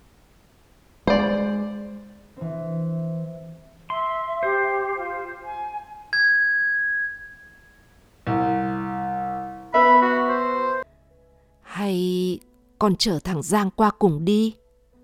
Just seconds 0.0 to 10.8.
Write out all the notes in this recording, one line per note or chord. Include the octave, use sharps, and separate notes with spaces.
G#3 C5 D5
E3 C4
E5 C6
G4 C5
F4
G#5
G#6
C2
B3 E5 B5
F#4
C5